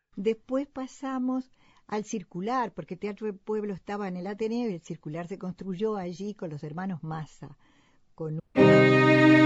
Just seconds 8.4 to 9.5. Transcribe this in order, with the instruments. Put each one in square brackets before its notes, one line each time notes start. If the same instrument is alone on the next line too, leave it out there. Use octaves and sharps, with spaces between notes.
[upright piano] C3 D#3 G3 C4 [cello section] D#4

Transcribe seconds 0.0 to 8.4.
Después pasamos al circular, porque Teatro del Pueblo estaba en el Ateneo y el circular se construyó allí con los hermanos Massa, con